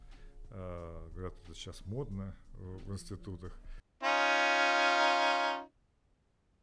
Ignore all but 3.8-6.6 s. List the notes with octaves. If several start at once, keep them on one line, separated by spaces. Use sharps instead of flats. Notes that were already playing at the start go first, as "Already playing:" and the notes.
C#4 D#4 F4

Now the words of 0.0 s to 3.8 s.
говорят, это сейчас модно в, институтах.